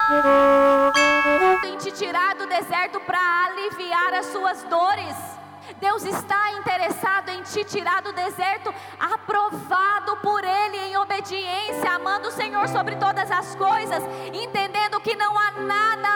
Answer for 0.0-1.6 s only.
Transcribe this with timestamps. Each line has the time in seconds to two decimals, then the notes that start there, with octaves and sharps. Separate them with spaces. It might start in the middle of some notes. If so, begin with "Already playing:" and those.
Already playing: A5 E6 G#6
0.08 D4
0.23 C#4
0.94 D4 C#6 G#6 C#7 E7
1.23 D4
1.39 F#4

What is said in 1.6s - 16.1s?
em te tirar do deserto para aliviar as suas dores. Deus está interessado em te tirar do deserto, aprovado por Ele em obediência, amando o Senhor sobre todas as coisas, entendendo que não há nada